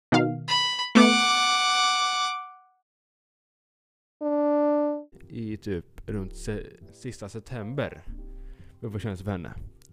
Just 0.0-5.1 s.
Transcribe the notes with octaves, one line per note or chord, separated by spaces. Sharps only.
B2 D#3 F5
B5
A3 B3 F#5 D6
D4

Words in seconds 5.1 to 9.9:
i typ runt se, sista september. Jag får känslor för henne.